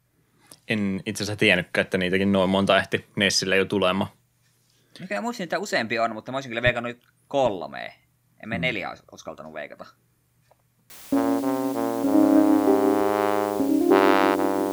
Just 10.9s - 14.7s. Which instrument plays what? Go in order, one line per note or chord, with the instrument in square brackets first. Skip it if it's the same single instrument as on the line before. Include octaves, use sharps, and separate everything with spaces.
[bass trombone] A#2 [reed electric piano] C#4
[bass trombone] C3
A#2
[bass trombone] G#2 [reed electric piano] C#4
[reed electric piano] D#4
C#4
D#4
G4
C#4
D#4
F4
[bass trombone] G2 [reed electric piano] G4
[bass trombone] G2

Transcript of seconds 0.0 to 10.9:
En itse asiassa tiennytkään, että niitäkin noin monta ehti Nessille jo tulemaan. Mikä muistin, että useampi on, mutta mä olisin kyllä veikannut kolme. Emme mm. neljä olisi uskaltanut veikata.